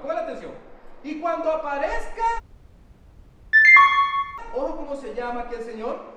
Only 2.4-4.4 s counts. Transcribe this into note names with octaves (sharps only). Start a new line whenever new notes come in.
A6
C7
C#6